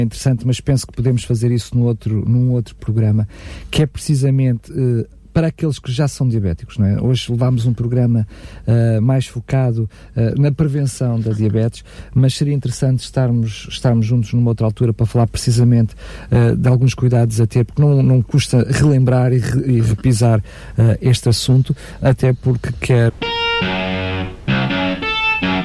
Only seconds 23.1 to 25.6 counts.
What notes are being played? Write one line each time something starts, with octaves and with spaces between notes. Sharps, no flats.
A#4
F#2
C2
F#2
A4
F#2